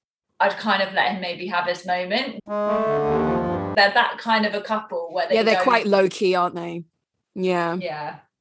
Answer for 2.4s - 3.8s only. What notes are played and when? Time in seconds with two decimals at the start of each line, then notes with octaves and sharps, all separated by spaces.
2.48 G#3
2.67 A3
2.87 D3
3.06 D#2
3.26 F3
3.45 G2